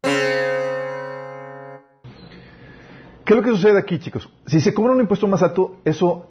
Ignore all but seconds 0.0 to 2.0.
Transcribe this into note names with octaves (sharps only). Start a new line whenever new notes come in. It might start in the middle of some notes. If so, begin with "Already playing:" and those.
C#3 C4